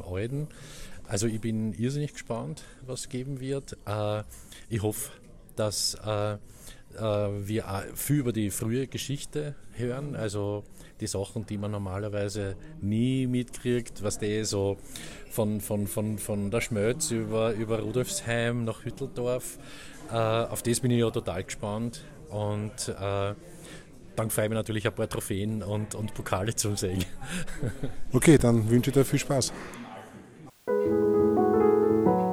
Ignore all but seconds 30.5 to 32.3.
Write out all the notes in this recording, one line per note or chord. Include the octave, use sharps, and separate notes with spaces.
G#3 B4
A2
G#4
G#3
G#4
A2
G#3 F#4
A2 A4
G#4
G#3
A4
A2
F#3 B4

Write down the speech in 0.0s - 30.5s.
Alten. Also ich bin irrsinnig gespannt, was es geben wird. Äh, ich hoffe, dass äh, wir viel über die frühe Geschichte hören, also die Sachen, die man normalerweise nie mitkriegt, was der so von, von, von, von der Schmölz über, über Rudolfsheim nach Hütteldorf. Äh, auf das bin ich ja total gespannt und äh, dann freue ich mich natürlich ein paar Trophäen und, und Pokale zu sehen. okay, dann wünsche ich dir viel Spaß.